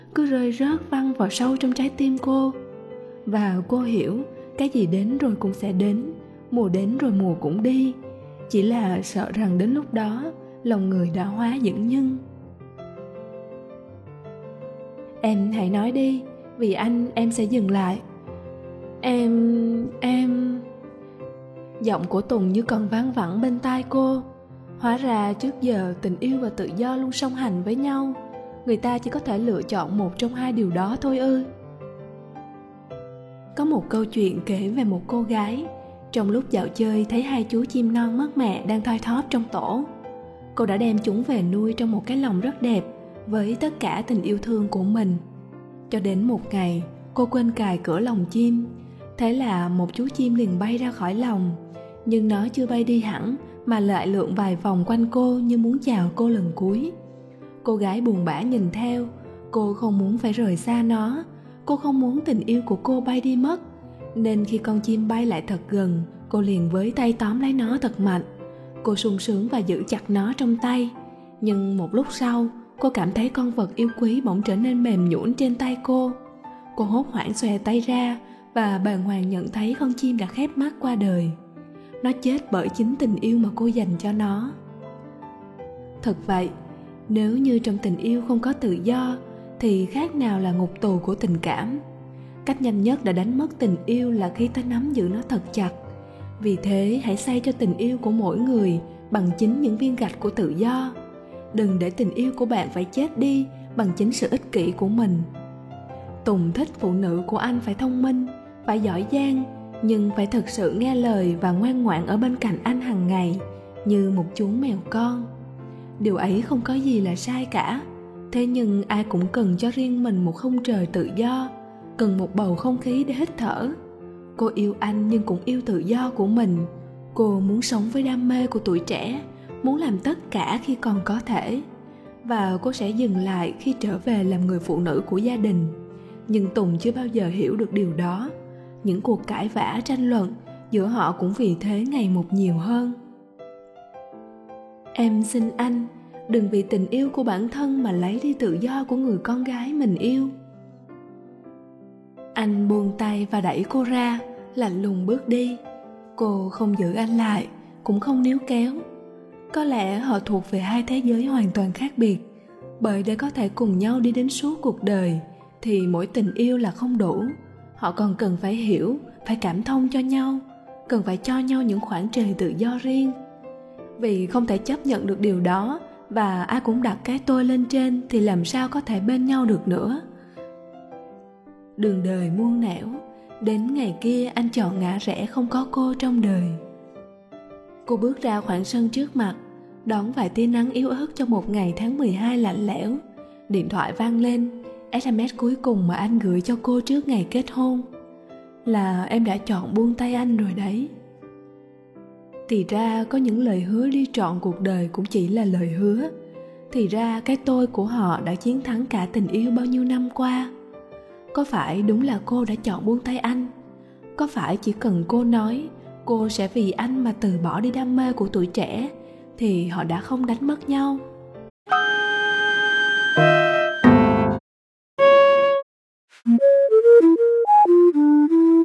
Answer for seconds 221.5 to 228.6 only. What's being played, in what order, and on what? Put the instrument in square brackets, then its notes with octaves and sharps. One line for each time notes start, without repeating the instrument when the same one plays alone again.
[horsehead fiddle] G#4 [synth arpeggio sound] F#5 D#6 E6 [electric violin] G6
[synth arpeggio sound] D#3 [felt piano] F4 [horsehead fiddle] D#5 E5
[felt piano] D#1 G#1 [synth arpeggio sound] D#3 B3 A#6 [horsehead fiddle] A3
[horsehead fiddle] C#5
[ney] A#3
C#5
A4
A#4
E4
A#4
G#5
F4
D4
E4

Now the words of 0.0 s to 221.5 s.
cứ rơi rớt văng vào sâu trong trái tim cô và cô hiểu, cái gì đến rồi cũng sẽ đến, mùa đến rồi mùa cũng đi. Chỉ là sợ rằng đến lúc đó, lòng người đã hóa những nhân. Em hãy nói đi, vì anh, em sẽ dừng lại. Em em giọng của tùng như còn vang vẳng bên tai cô. Hóa ra trước giờ tình yêu và tự do luôn song hành với nhau. Người ta chỉ có thể lựa chọn một trong hai điều đó thôi ư có một câu chuyện kể về một cô gái. Trong lúc dạo chơi, thấy hai chú chim non mất mẹ đang thoi thóp trong tổ. Cô đã đem chúng về nuôi trong một cái lồng rất đẹp với tất cả tình yêu thương của mình. Cho đến một ngày, cô quên cài cửa lồng chim. Thế là một chú chim liền bay ra khỏi lồng nhưng nó chưa bay đi hẳn, mà lại lượn vài vòng quanh cô như muốn chào cô lần cuối. Cô gái buồn bã nhìn theo, cô không muốn phải rời xa nó cô không muốn tình yêu của cô bay đi mất. Nên khi con chim bay lại thật gần, cô liền với tay tóm lấy nó thật mạnh. Cô sung sướng và giữ chặt nó trong tay. Nhưng một lúc sau, cô cảm thấy con vật yêu quý bỗng trở nên mềm nhũn trên tay cô. Cô hốt hoảng xòe tay ra và bàng hoàng nhận thấy con chim đã khép mắt qua đời. Nó chết bởi chính tình yêu mà cô dành cho nó. Thật vậy, nếu như trong tình yêu không có tự do thì khác nào là ngục tù của tình cảm. Cách nhanh nhất để đánh mất tình yêu là khi ta nắm giữ nó thật chặt. Vì thế, hãy xây cho tình yêu của mỗi người bằng chính những viên gạch của tự do. Đừng để tình yêu của bạn phải chết đi bằng chính sự ích kỷ của mình. Tùng thích phụ nữ của anh phải thông minh, phải giỏi giang, nhưng phải thực sự nghe lời và ngoan ngoãn ở bên cạnh anh hàng ngày, như một chú mèo con. Điều ấy không có gì là sai cả thế nhưng ai cũng cần cho riêng mình một không trời tự do, cần một bầu không khí để hít thở. Cô yêu anh nhưng cũng yêu tự do của mình. Cô muốn sống với đam mê của tuổi trẻ, muốn làm tất cả khi còn có thể. Và cô sẽ dừng lại khi trở về làm người phụ nữ của gia đình. Nhưng tùng chưa bao giờ hiểu được điều đó. Những cuộc cãi vã, tranh luận giữa họ cũng vì thế ngày một nhiều hơn. Em xin anh đừng vì tình yêu của bản thân mà lấy đi tự do của người con gái mình yêu. Anh buông tay và đẩy cô ra, lạnh lùng bước đi. Cô không giữ anh lại, cũng không níu kéo. Có lẽ họ thuộc về hai thế giới hoàn toàn khác biệt. Bởi để có thể cùng nhau đi đến suốt cuộc đời, thì mỗi tình yêu là không đủ. Họ còn cần phải hiểu, phải cảm thông cho nhau, cần phải cho nhau những khoảng trời tự do riêng. Vì không thể chấp nhận được điều đó và ai cũng đặt cái tôi lên trên thì làm sao có thể bên nhau được nữa? Đường đời muôn nẻo, đến ngày kia anh chọn ngã rẽ không có cô trong đời. Cô bước ra khoảng sân trước mặt, đón vài tia nắng yếu ớt cho một ngày tháng 12 lạnh lẽo. Điện thoại vang lên sms cuối cùng mà anh gửi cho cô trước ngày kết hôn. Là em đã chọn buông tay anh rồi đấy thì ra có những lời hứa đi trọn cuộc đời cũng chỉ là lời hứa. Thì ra cái tôi của họ đã chiến thắng cả tình yêu bao nhiêu năm qua. Có phải đúng là cô đã chọn buông tay anh? Có phải chỉ cần cô nói, cô sẽ vì anh mà từ bỏ đi đam mê của tuổi trẻ, thì họ đã không đánh mất nhau?